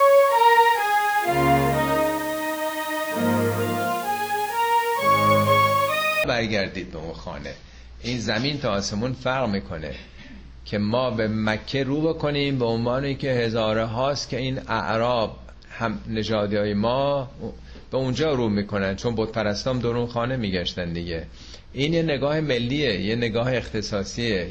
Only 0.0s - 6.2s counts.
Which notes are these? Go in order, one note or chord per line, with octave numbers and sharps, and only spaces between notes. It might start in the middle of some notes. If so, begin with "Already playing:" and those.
Already playing: C#5 C#6
A#4 A#5
G#4 G#5
C#2 C#3 A#3 F4 F5
D#4 D#5
D#4 D#5
G#2 F3 A#3
F4 F5
G#4 G#5
A#4 A#5
G#1 G#2 G#3 C#5 C#6
C#5 C#6
D#5 D#6